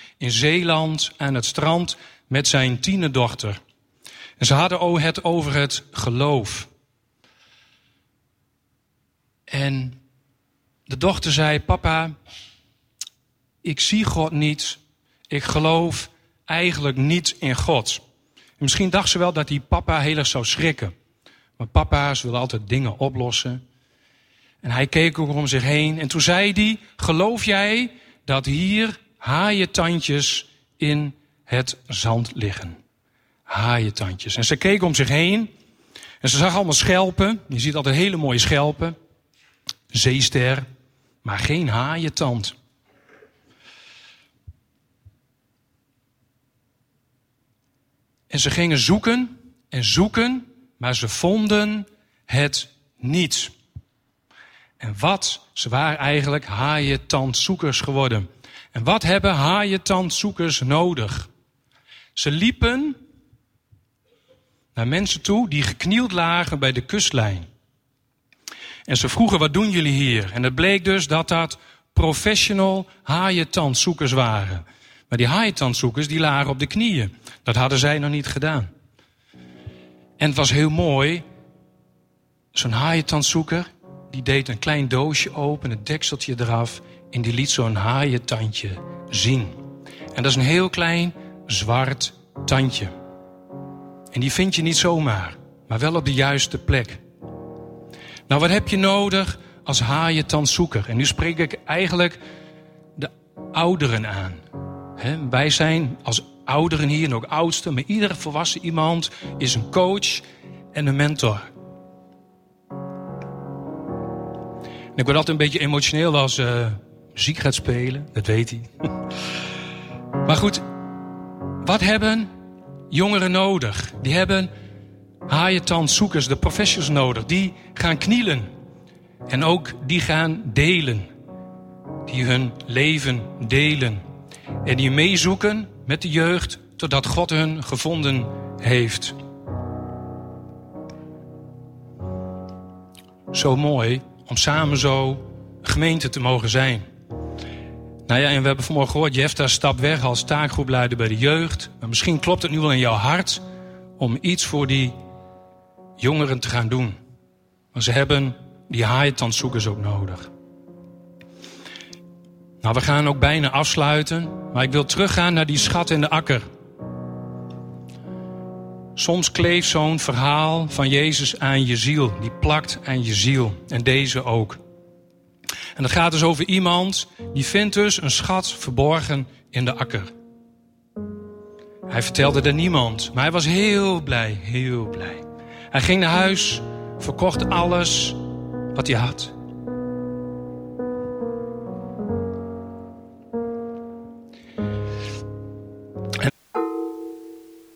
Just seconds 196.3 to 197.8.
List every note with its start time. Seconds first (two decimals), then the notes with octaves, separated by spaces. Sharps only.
196.55 E4 F#4 A4 A#4 F#5 A5